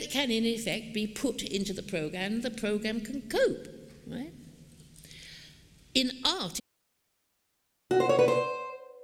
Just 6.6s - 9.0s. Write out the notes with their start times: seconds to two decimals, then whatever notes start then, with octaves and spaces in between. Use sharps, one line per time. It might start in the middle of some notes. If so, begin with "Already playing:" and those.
7.91 F#4
8.00 C5
8.09 C#5
8.19 B4
8.28 C5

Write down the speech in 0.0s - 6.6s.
it can, in effect, be put into the program and the program can cope, right? In art,